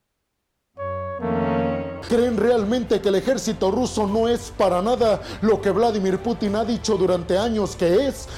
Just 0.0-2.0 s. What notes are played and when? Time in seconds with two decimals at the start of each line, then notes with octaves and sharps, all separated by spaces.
0.78 F#2 C#5
1.20 F2 D#3 A3 A#3 C#4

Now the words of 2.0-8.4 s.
¿Creen realmente que el ejército ruso no es para nada lo que Vladimir Putin ha dicho durante años que es?